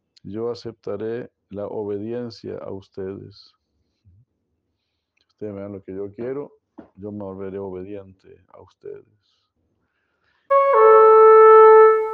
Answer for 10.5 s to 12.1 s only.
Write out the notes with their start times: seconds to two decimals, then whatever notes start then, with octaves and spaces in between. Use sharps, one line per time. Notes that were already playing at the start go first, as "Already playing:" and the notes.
Already playing: C#5
10.74 A4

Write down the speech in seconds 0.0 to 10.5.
yo aceptaré la obediencia a ustedes. Si ustedes me dan lo que yo quiero, yo me volveré obediente a ustedes.